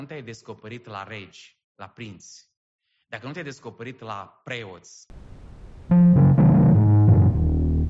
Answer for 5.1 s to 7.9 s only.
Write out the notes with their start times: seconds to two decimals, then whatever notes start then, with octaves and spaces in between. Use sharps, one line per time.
5.91 F3
6.16 C#3 F#3
6.38 C3 D#3 F#3 A3
6.75 G#2
7.07 F#2 A#2 E3
7.35 D#1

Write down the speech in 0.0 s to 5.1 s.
te-ai descoperit la regi, la prinți, dacă nu te-ai descoperit la preoți,